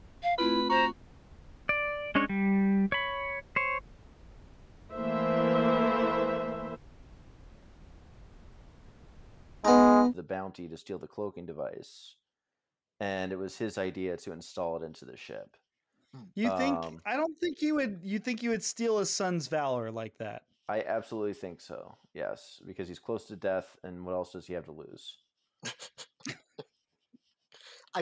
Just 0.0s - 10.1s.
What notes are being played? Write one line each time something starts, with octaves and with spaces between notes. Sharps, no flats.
F5
A3 C4 E4 F4 B4
F#4 C5 A#5
D5
G#3 C#4 D4 C#5
G3
C#5 B5
C5 C#5
E3 A3 A#3 C5 E5
G#3 B3 D#4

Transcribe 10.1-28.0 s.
the bounty to steal the cloaking device, and it was his idea to install it into the ship. You think Um, I don't think you would you think you would steal his son's valor like that. I absolutely think so. Yes, because he's close to death, and what else does he have to lose? I